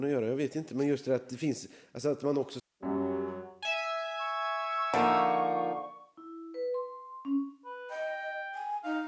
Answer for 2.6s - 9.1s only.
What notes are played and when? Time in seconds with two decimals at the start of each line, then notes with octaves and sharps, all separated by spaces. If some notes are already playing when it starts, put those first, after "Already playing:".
2.83 F#2 F#3 G3 C#4 G4
3.62 E5 G#5
4.19 C#6
4.94 D3 F3 A#3 D#4
6.17 E4
6.54 B4
6.74 C6
7.25 C#4
7.65 B4
7.91 D#5 G5
8.55 G#5
8.84 D#4 F5